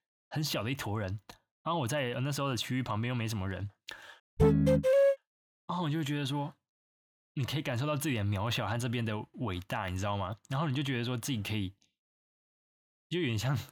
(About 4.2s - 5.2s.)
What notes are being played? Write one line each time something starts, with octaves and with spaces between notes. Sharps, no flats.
E2 D#3 G#3 C#4 A4
C5
C5
C#5